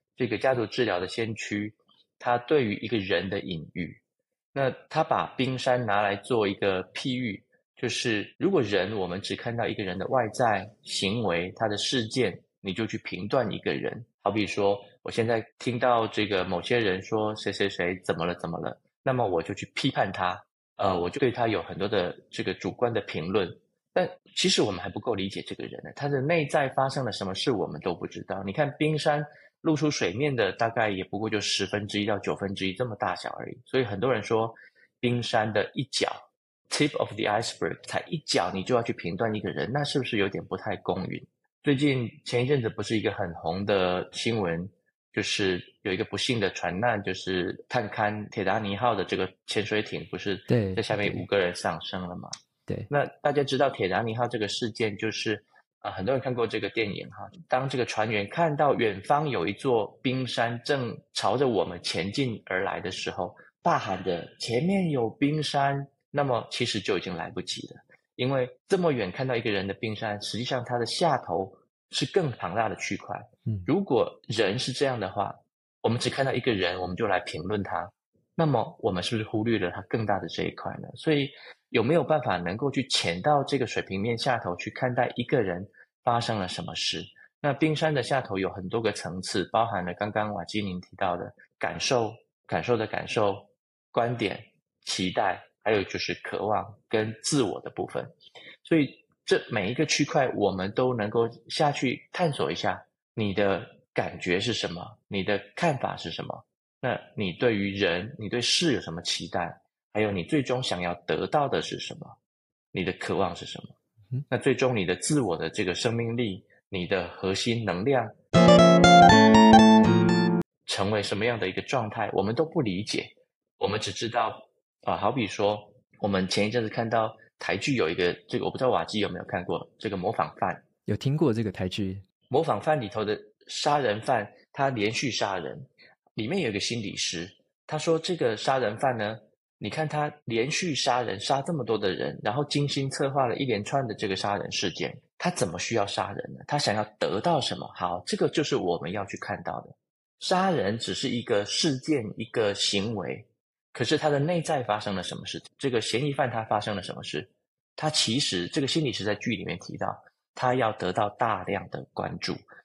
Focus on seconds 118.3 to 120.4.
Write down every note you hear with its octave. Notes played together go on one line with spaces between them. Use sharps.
C#3 F3 A#3 C#4 E5
D5
E5
F5
G5
A2 E3 A3 C#4 A5
A#5
G5
A5
A2 F3 A#3 A#5
A5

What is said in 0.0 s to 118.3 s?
这个家族治疗的先驱，他对于一个人的隐喻。那他把冰山拿来做一个譬喻。就是，如果人我们只看到一个人的外在行为，他的事件，你就去评断一个人。好比说，我现在听到这个某些人说谁谁谁怎么了怎么了，那么我就去批判他，呃，我就对他有很多的这个主观的评论。但其实我们还不够理解这个人呢，他的内在发生了什么事，我们都不知道。你看冰山露出水面的大概也不过就十分之一到九分之一这么大小而已，所以很多人说冰山的一角。Tip of the iceberg，才一脚，你就要去评断一个人，那是不是有点不太公允？最近前一阵子不是一个很红的新闻，就是有一个不幸的船难，就是探勘铁达尼号的这个潜水艇，不是在下面五个人丧生了吗？对，那大家知道铁达尼号这个事件，就是啊、呃，很多人看过这个电影哈。当这个船员看到远方有一座冰山正朝着我们前进而来的时候，大喊着：“前面有冰山！”那么其实就已经来不及了，因为这么远看到一个人的冰山，实际上它的下头是更庞大的区块。嗯，如果人是这样的话，我们只看到一个人，我们就来评论他，那么我们是不是忽略了他更大的这一块呢？所以有没有办法能够去潜到这个水平面下头去看待一个人发生了什么事？那冰山的下头有很多个层次，包含了刚刚瓦基宁提到的感受、感受的感受、观点、期待。还有就是渴望跟自我的部分，所以这每一个区块，我们都能够下去探索一下，你的感觉是什么，你的看法是什么？那你对于人，你对事有什么期待？还有你最终想要得到的是什么？你的渴望是什么？那最终你的自我的这个生命力，你的核心能量